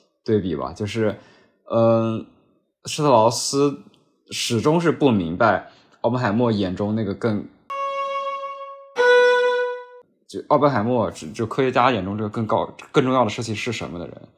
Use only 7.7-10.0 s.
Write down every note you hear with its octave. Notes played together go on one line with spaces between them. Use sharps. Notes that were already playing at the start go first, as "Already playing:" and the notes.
Already playing: C#5
B4